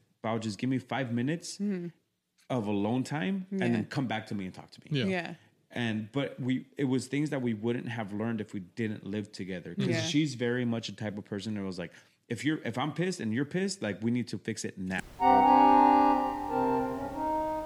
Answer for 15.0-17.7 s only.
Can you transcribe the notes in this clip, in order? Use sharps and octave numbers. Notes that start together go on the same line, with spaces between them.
G2 C4 G4 F#5 A#5
C4 D4 G4 G#5 A#5
C3 C4 A#4 A5
E2 G2 C#4
D#4